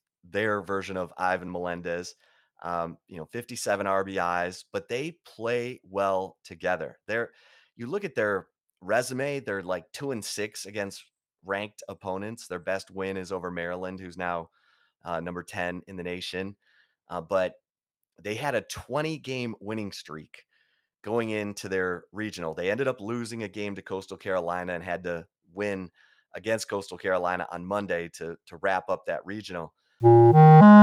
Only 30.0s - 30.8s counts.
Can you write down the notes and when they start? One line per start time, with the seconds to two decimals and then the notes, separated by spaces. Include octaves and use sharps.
30.03 A#2
30.33 D#3
30.61 G#3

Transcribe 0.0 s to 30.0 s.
their version of Ivan Melendez. Um, you know, 57 RBIs, but they play well together. They're you look at their resume, they're like two and six against ranked opponents. Their best win is over Maryland, who's now uh, number 10 in the nation. Uh, but they had a 20 game winning streak going into their regional. They ended up losing a game to Coastal Carolina and had to win against Coastal Carolina on Monday to, to wrap up that regional.